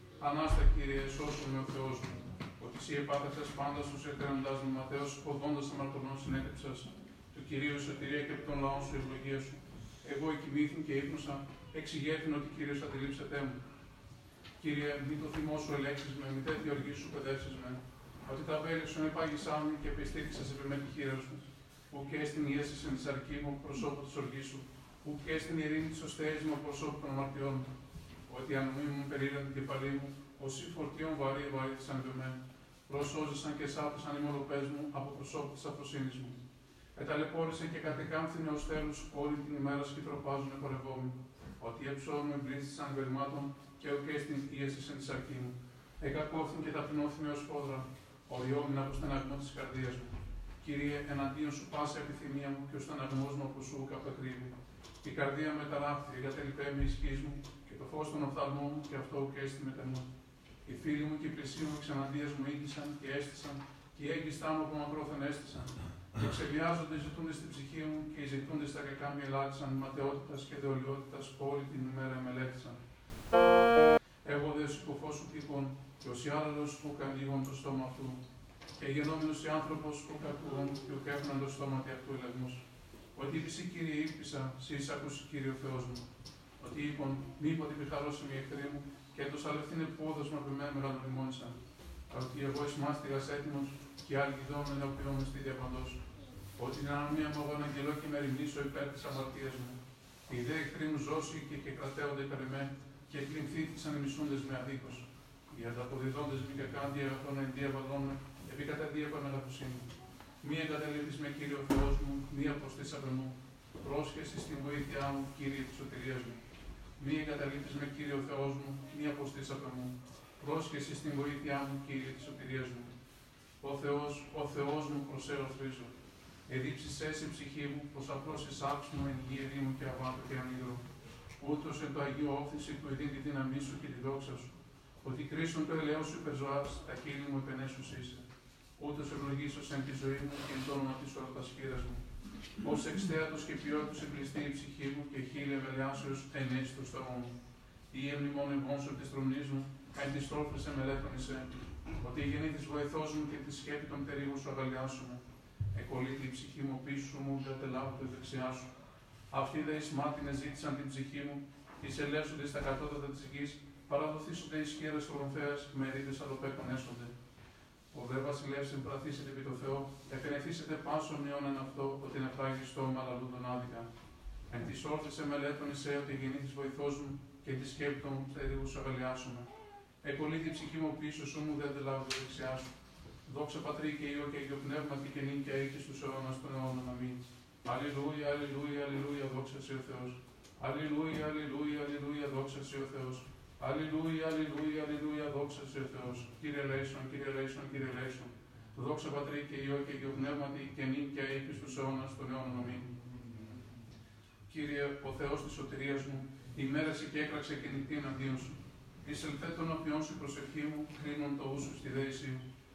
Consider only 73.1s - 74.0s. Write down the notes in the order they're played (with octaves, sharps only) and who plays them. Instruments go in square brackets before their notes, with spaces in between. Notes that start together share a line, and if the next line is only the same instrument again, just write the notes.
[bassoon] F3 [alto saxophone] A#3
[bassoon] D#3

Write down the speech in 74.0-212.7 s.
Εγώ δε σκοφό σου τυχόν, και ως άλλος που καλύγον το στόμα αυτού, και γενόμενος η άνθρωπος που κακούγον και ο κέφναν το στόμα αυτού ελεγμούς. Ότι είπησε Κύριε ήρπισα, σύ άκουσε Κύριε ο Θεός μου. Ότι είπον, μήποτε επιχαρώσει η εχθρή μου, και έντος αλευθύνε πόδος με μένα μεγαλομνημόνησα. Ότι εγώ εις μάστιγας έτοιμος, και άλλοι γιδών ενώπιον με στη διαπαντός. Ότι την αναμία μου αγώνα αγγελό και με ρημνήσω υπέρ της αμαρτίας μου. Οι δε εχθροί μου ζώσει και, και κρατέονται υπέρ εμέ, και κλιμφθήθησαν οι μισούντες με αδίκως. Οι ανταποδιδόντες μη κακάντια αγαθών εν διαβαλών με, επί καταδία παναγαθουσίνου. Μη εγκαταλείπεις με Κύριο Θεός μου, μη αποστής απ' μου. Πρόσχεση στην βοήθειά μου, Κύριε της σωτηρίας μου. Μη εγκαταλείπεις με Κύριο Θεός μου, μη αποστής απ' μου. Πρόσχεση στην βοήθειά μου, Κύριε της σωτηρίας μου. Ο Θεός, ο Θεός μου προσέρω θρίζω. Εδίψεις έσαι ψυχή μου, πως απλώς εισάξουμε εν γη ερήμου και αβάτο και ανίδρο. Ούτως εν το Αγίο όφθηση του εδίν τη δύναμή σου και τη δόξα σου. Ότι κρίσουν το ελαιό σου υπερζωάς, τα χείλη μου επενέσους είσαι. Ούτως ευλογήσος εν τη ζωή μου και εν το όνομα της ορτασχήρας μου. Ως εξτέατος και ποιότητος εμπληστεί η ψυχή μου και χείλη ευελιάσεως ενέσει το στόμα μου. Ή εμνημόν ευγόν σου της τρομνής μου, εν της τρόφης εμελέτωνησε. Ότι η γεννήθης βοηθός μου και τη σκέπη των περίγων σου αγαλιάσουμε. Εκολύτει η ψυχή μου πίσω μου, δεν τελάβω τη δεξιά σου. Αυτοί δε εις μάτινε ζήτησαν την ψυχή μου, εις ελεύσονται στα κατώτατα της γης, παραδοθήσονται εις χείρες ορομφέας, μερίδες αλλοπέκων έσονται. Ο δε βασιλεύς εμπραθήσετε επί το Θεό, επενεθήσετε πάσον αιώναν αυτό, ότι είναι φράγει στόμα αλλού τον άδικα. Εν της όρθες εμελέτων εισέ ότι γεννήθης βοηθός μου και τη σκέπη των θερίου σου αγαλιάσουμε. Εκολύτει η ψυχή μου πίσω σου μου, δεν τελάβω τη δεξιά σου. Δόξα Πατρί και Υιό και Υιό Πνεύματι και νύν και αίκη στους αιώνας των αιώνων. Αμήν. Αλληλούια, αλληλούια, αλληλούια, δόξα σε ο Θεός. Αλληλούια, αλληλούια, αλληλούια, δόξα σε ο Θεός. Αλληλούια, αλληλούια, αλληλούια, δόξα σε ο Θεός. Κύριε Λέησον, Κύριε Λέησον, Κύριε Λέησον. Δόξα Πατρί και Υιό και Υιό Πνεύματι και νύν και αίκη στους αιώνας των αιώνων. Αμήν. Κύριε, ο Θεός της σωτηρίας μου, ημέρασε και έκραξε και νυχτή εναντίον σου. Εισελθέ των οποίων σου προσευχή μου, κρίνον το ούσου στη δέση μου